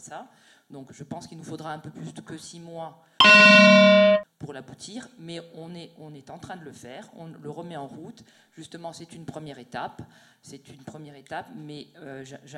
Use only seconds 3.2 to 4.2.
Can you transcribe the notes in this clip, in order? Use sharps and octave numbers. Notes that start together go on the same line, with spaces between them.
D#5 C6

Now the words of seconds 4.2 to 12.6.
pour l'aboutir, mais on est, on est en train de le faire, on le remet en route. Justement, c'est une première étape, c'est une première étape, mais euh,